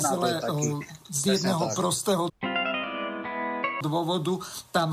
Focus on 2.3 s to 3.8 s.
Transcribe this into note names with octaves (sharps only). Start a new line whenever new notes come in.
G3 C4 F4
F5
E5
D#5
G#3 B3 E4 D5
G#3 B3 E4
E4 C#5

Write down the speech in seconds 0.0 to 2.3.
zle z jedného tak. prostého